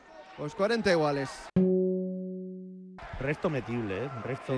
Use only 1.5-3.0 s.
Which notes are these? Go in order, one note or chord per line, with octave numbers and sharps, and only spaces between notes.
F#3